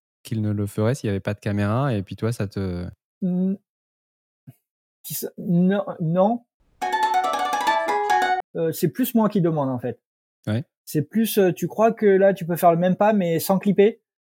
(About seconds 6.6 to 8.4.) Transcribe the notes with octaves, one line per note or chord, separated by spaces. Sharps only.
F#4 G#5
A5
A4 A5
F#5
D5 E5
G#5
F#5
D5
G#5
B5
E4 A5
G#4 B5
F#4 G#5
F#5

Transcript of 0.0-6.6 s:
qu'ils ne le feraient s'il n'y avait pas de caméra et puis toi ça te non, non